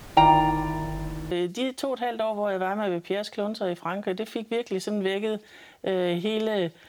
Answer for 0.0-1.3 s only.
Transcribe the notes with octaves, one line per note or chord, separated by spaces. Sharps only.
G1 D#3 E4 F4 D5 G5 A#5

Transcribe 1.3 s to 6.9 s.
de to og et halvt år, hvor jeg var med Piers Klunter i Frankrig, det fik virkelig sådan vækket øh, hele